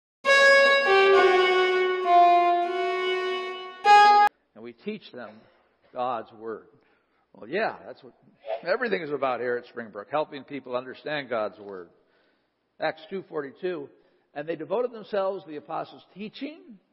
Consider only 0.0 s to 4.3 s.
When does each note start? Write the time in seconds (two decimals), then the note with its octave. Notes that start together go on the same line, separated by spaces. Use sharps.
0.26 C#5
0.86 G4
1.15 F#4
2.05 F4
2.65 F#4
3.86 G#4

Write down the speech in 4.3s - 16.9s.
And we teach them God's Word. Well, yeah, that's what everything is about here at Springbrook, helping people understand God's Word. Acts 2.42, and they devoted themselves to the apostles' teaching